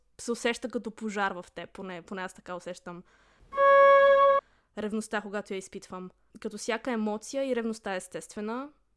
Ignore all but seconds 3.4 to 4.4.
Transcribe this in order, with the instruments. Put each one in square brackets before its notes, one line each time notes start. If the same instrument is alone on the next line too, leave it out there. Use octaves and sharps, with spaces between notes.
[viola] C#5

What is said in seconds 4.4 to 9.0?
ревността, когато я изпитвам. Като всяка емоция и ревността е естествена